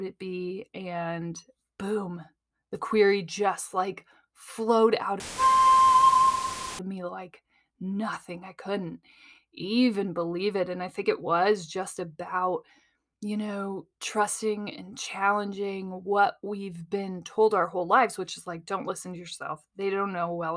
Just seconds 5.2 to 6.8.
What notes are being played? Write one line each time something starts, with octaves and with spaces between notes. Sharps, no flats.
C6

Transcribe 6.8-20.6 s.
of me like nothing. I couldn't even believe it. And I think it was just about you know, trusting and challenging what we've been told our whole lives, which is like, don't listen to yourself. They don't know well